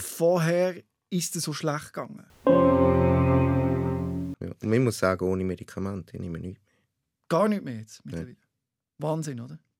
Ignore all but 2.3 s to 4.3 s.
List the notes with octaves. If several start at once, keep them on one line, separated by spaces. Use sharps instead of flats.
F2 C3 F3 C#4 C5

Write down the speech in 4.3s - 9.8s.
Ja. Und man muss sagen, ohne Medikamente ich nehme nichts mehr. Gar nicht mehr jetzt mittlerweile. Wahnsinn, oder?